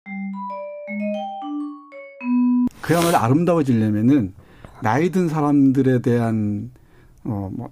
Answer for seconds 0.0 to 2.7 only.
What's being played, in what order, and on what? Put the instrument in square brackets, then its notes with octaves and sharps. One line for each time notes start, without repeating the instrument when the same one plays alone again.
[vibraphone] G3
B5
D5
G#3
D#5
G5
D4
C#6
C#5
B3